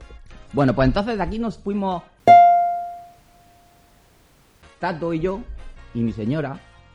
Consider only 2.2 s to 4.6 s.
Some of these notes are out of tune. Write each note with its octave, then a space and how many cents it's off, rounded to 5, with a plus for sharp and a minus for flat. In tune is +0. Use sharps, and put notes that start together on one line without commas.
F5 +0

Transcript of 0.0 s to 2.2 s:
Bueno, pues entonces de aquí nos fuimos